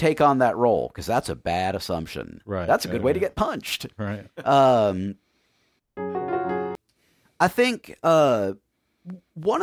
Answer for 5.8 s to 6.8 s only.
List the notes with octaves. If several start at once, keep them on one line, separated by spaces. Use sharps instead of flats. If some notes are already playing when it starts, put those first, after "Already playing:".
F#2 G#4
F#4
C#3
F4
F#4
F#2 G#4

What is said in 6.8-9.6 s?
I think uh, one